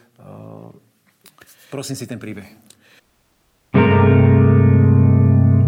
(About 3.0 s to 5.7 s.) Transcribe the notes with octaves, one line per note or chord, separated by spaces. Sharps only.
G2 C3 G#3 A3 A#4 A#5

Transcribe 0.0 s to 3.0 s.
Uh, prosím si ten príbeh.